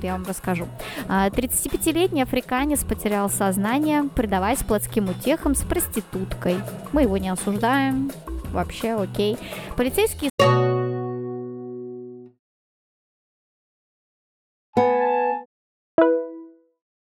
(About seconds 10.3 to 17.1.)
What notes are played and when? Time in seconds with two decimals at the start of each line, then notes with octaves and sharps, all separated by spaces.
10.39 B2 F#4 C#5
14.77 B3 G#5 A5
15.98 E4 B4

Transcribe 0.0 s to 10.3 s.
я вам расскажу. А, 35-летний африканец потерял сознание, предаваясь плотским утехам с проституткой. Мы его не осуждаем, вообще окей. Полицейские